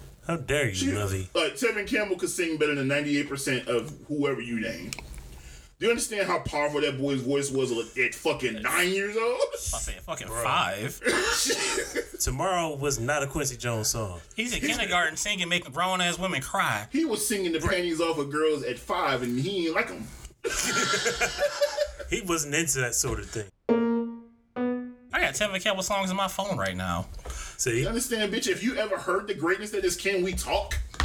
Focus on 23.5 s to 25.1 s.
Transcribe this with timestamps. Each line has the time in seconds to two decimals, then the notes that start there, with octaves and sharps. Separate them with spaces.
23.69 A#3
24.56 B3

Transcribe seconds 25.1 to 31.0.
I got Tevin Campbell songs on my phone right now. See, You understand, bitch? If you ever heard the greatness that is Can We Talk?